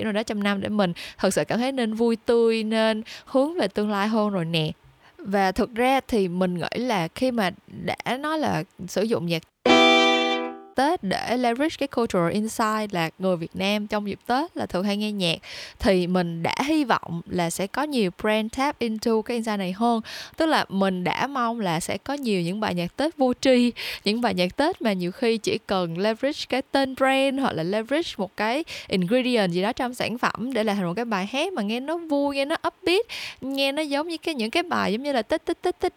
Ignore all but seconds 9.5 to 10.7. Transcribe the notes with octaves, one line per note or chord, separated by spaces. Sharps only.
B3 E4 G4